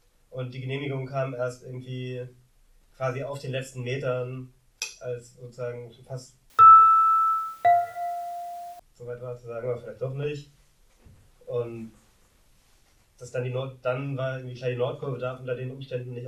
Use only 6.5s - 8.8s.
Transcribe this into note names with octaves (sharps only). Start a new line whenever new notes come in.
E6
F5